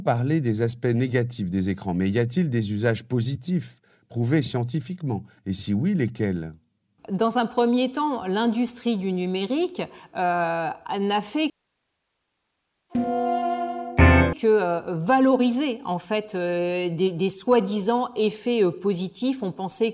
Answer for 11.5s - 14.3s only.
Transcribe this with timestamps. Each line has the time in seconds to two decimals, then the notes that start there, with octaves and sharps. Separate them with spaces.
12.95 B3 F4
13.98 E2 C3 E3 F3 D4 C5 G#5 C#7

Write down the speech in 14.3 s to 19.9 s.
que euh, valoriser en fait euh, des, des soi-disant effets euh, positifs. On pensait